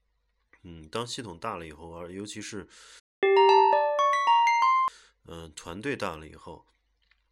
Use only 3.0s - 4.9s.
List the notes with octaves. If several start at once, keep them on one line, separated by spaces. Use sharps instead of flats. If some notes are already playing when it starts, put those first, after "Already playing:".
G4
A#5
A5
D5
C#6
B6
A#5
C7
C6